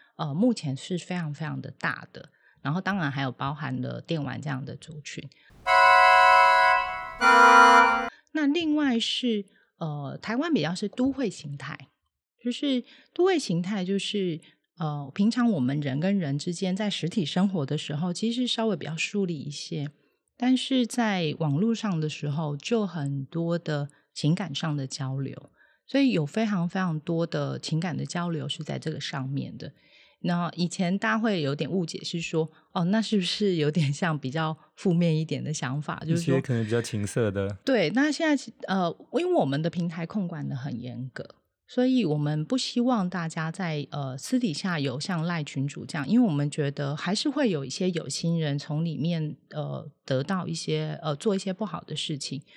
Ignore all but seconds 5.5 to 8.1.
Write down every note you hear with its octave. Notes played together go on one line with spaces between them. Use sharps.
C#5 E5 F#5 B5 C6
A#3 C4 B4 F5 D6 F#6